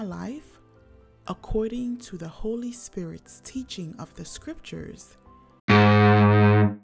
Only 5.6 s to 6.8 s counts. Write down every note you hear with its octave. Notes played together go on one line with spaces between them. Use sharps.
G#2